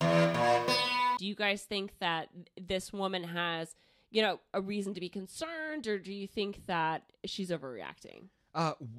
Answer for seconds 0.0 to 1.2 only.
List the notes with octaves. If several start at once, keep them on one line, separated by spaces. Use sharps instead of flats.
E2
A#2
B3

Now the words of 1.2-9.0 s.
Do you guys think that this woman has, you know, a reason to be concerned, or do you think that she's overreacting? Uh,